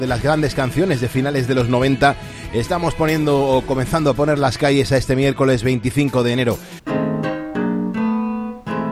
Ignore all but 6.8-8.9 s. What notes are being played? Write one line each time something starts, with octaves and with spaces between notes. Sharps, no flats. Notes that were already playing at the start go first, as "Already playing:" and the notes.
D#3 G#3 A3 C4 C#4 D#4
D#4 C5 C#5 G5
F#3 A#3 D4 G#4
A3 B3
E3 G#3 A3 C4 E4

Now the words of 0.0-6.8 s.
de las grandes canciones de finales de los 90 estamos poniendo o comenzando a poner las calles a este miércoles 25 de enero.